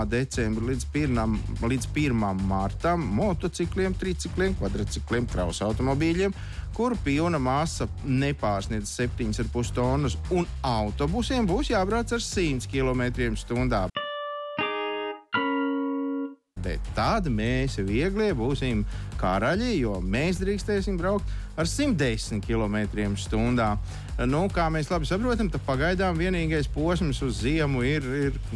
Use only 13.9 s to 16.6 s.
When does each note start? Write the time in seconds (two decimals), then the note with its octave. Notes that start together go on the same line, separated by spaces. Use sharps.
13.97 D5
14.59 D#4 G#4 D6
15.34 C#4 A#4 B5 F6